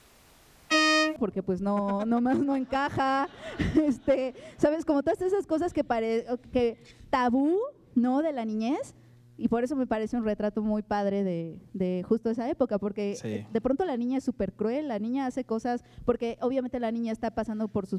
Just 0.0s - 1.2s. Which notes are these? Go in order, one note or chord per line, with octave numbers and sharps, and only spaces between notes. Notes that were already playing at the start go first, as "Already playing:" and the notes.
D#4 D#5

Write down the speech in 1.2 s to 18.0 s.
porque pues no, no más no encaja, este, sabes, como todas esas cosas que, pare, que tabú, ¿no? De la niñez. Y por eso me parece un retrato muy padre de, de justo esa época, porque Sí. eh, de pronto la niña es súper cruel, la niña hace cosas, porque obviamente la niña está pasando por sus